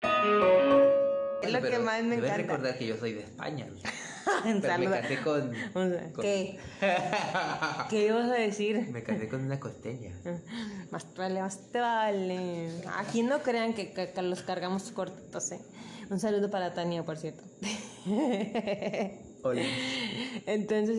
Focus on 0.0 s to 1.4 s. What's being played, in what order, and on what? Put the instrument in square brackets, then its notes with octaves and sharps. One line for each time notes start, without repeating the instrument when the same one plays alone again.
[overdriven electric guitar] B3 [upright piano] D#5
[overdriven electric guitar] G#3
[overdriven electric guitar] F#3 [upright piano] C#5
[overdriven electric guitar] C#3
[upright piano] C#5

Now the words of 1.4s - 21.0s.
es lo que más me encanta. recordar que yo soy de España. Pero me casé con, ¿Qué? ¿Qué ibas a decir? Me casé con una costeña. Más vale, más vale. Aquí no crean que, los cargamos cortitos, ¿eh? Un saludo para Tania, por cierto. Hola. Entonces,